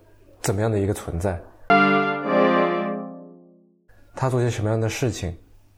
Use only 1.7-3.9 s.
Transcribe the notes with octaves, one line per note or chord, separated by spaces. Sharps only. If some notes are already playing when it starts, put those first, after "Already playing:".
Already playing: D3 G3 D4 F5
F3 G#3 C4 D5